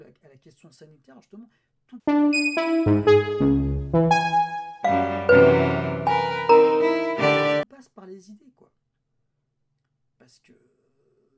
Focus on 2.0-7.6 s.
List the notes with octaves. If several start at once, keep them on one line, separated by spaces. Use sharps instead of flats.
D4
D#7
E4
G#2
G#4
C#2
E3
G#5
F#2 G3 F5
F#2 C3 E3 B4
A#4 B4 G#5
C4 D#4 A#4 A#5
E4
D3 G4 D5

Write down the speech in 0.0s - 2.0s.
à la question sanitaire justement, tout